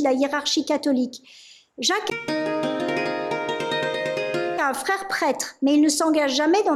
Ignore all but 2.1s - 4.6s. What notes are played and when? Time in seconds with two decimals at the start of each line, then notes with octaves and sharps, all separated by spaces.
2.11 A#4
2.28 D#4
2.46 G#4
2.63 C4
2.80 F4
2.88 A#4
2.96 G#4
3.05 D#4
3.31 A#4
3.49 A#4
3.60 C5
3.71 D#5
3.83 C5
3.94 D#5
4.06 C5
4.17 G#4
4.34 F4